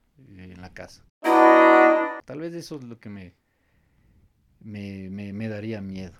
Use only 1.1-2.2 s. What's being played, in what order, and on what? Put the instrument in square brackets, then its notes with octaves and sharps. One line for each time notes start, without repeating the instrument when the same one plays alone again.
[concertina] B3 F#4 A#5 [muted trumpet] D4 [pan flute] E4 [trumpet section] D#5